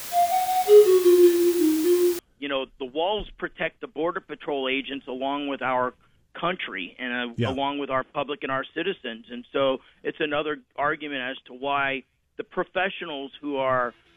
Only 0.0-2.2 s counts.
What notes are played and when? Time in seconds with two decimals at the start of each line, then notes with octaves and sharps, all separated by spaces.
0.12 F5
0.30 F#5
0.48 F#5
0.67 G#4
0.85 F#4
1.03 F4
1.22 F4
1.40 F4
1.59 D#4
1.83 F4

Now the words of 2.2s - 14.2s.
you know the walls protect the border patrol agents along with our country and uh, Yeah. along with our public and our citizens. And so it's another argument as to why the professionals who are,